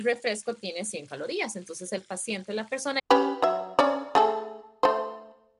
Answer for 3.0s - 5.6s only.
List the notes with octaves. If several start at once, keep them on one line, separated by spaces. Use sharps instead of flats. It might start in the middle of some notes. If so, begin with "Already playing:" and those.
C#4 G4 B4
F#3 E5
C#4 C#5 D5
A3 G#4 A4
A3 C5